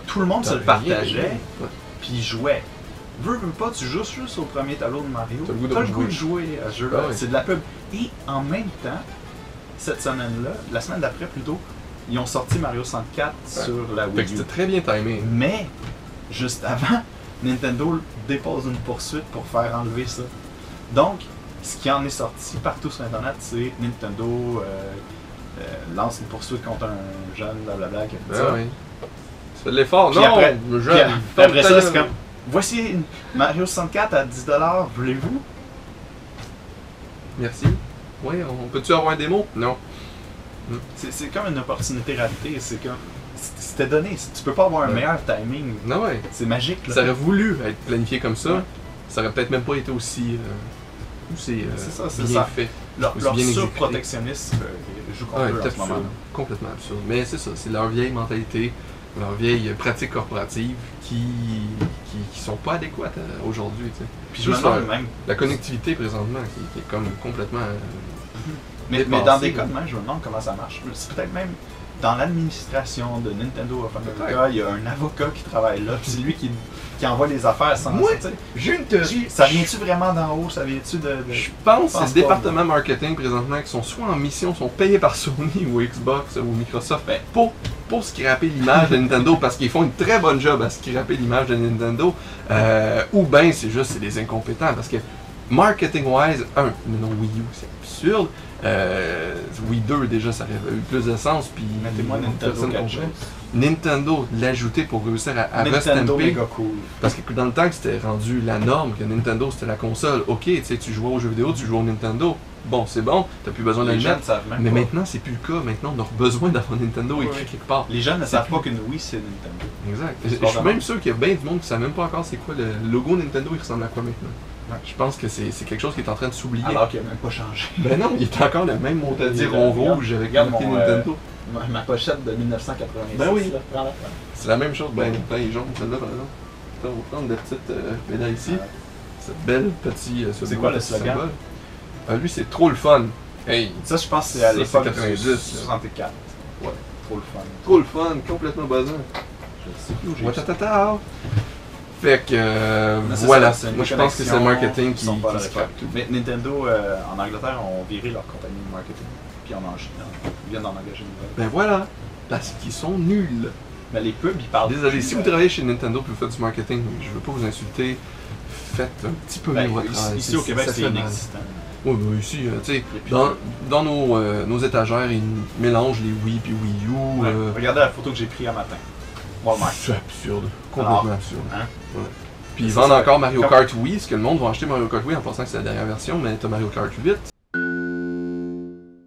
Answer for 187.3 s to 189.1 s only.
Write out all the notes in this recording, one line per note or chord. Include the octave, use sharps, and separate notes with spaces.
F2 F#6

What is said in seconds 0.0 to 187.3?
Tout le monde se le partageait, puis jouait. Veux, veux pas, tu joues juste au premier tableau de Mario. T'as le goût de le goût de jouer à ce jeu-là. Ah ouais. C'est de la pub. Et en même temps, cette semaine-là, la semaine d'après plutôt, ils ont sorti Mario 64 sur la Wii U. c'était très bien timé. Mais, juste avant, Nintendo dépose une poursuite pour faire enlever ça. Donc, ce qui en est sorti partout sur Internet, c'est Nintendo euh, euh, lance une poursuite contre un jeune, blablabla, qui a fait ça. Ah oui. Fais de l'effort, non, après- le jeune, puis après ça, c'est comme voici Mario 64 à 10$, voulez-vous? Merci. Oui, on peut-tu avoir un démo? Non. C'est c'est comme une opportunité ratée. C'est comme. C'était donné. Tu peux pas avoir un Ouais. meilleur timing. Non, ouais. C'est magique. Là. Ça aurait voulu être planifié comme ça. Ouais. Ça aurait peut-être même pas été aussi, euh, aussi euh, C'est ça, c'est bien ça. fait. Leur, leur surprotectionnisme euh, joue contre Ouais, eux c'est en ce moment. absurde. Complètement absurde. Mais c'est ça, c'est leur vieille mentalité, leur vieille pratique corporative qui, qui, qui sont pas adéquates euh, aujourd'hui. Puis je me Juste demande leur- même. La connectivité présentement qui, qui est comme complètement. Mais, mais dans des cas de je me demande comment ça marche. C'est peut-être même dans l'administration de Nintendo of America, il y a un avocat qui travaille là. puis C'est lui qui, qui envoie les affaires sans. Moi. J'ai une théorie. Ça vient-tu vraiment d'en haut? Ça vient-tu de. de- Je pense que c'est le département marketing présentement qui sont soit en mission, sont payés par Sony ou Xbox ou Microsoft ben, pour, pour scraper l'image de Nintendo parce qu'ils font une très bonne job à scraper l'image de Nintendo. Euh, ou bien c'est juste c'est des incompétents parce que marketing wise, un, le nom Wii U c'est absurde. Euh, Wii 2 déjà ça aurait eu plus de sens puis Mettez-moi Nintendo. Nintendo l'ajouter pour réussir à, à Nintendo cool. parce que dans le temps que c'était rendu la norme, que Nintendo c'était la console, ok, tu sais, tu jouais aux jeux vidéo, tu jouais au Nintendo, bon, c'est bon, t'as plus besoin de jeunes mettre. Mais pas. maintenant, c'est plus le cas. Maintenant, on a besoin d'avoir Nintendo Oui, écrit oui. quelque part. Les jeunes ne savent plus- pas qu'une Wii c'est Nintendo. Exact. Je, je suis même sûr qu'il y a bien du monde qui ne sait même pas encore c'est quoi le logo Nintendo, il ressemble à quoi maintenant? Je pense que c'est quelque chose qui est en train de s'oublier. Alors qu'il n'a même pas changé. Ben non, il est encore le même Regarde, rond rouge avec mon, euh, Nintendo. Ma, ma pochette de 1986. Ben oui. C'est la même chose, ben, ben jaune, celle-là par exemple. On va prendre la petite euh, médaille ici. Cette belle petite. euh, ce C'est quoi le slogan? symbole. Ah, lui, c'est trop le fun. Hey, Ça, je pense que c'est à l'époque c'est du 90, là. 64. Ouais. Trop le fun. trop le fun, complètement buzzant. Je sais plus où j'ai. Fait que euh, voilà, ça, moi je pense que c'est le marketing qui sont pas qui tout. Mais Nintendo euh, en Angleterre ont viré leur compagnie de marketing. Puis en Angleterre, ils viennent d'en engager une nouvelle. Ben voilà, parce qu'ils sont nuls. Mais les pubs, ils parlent. Désolé, si vous euh, travaillez chez Nintendo et vous faites du marketing, je veux pas vous insulter, faites un petit peu ben, mieux votre travail. ici, au Québec, c'est inexistant. Oui, oui, ici, euh, tu sais, dans, dans nos, nos étagères, ils mélangent les Wii puis Wii U. Ouais, Regardez la photo que j'ai prise un matin. Walmart. c'est absurde, complètement Alors, absurde. hein? Ouais. Puis ils vendent encore Mario Comme- Kart Wii, parce que le monde va acheter Mario Kart Wii en pensant que c'est la dernière version, mais t'as Mario Kart 8,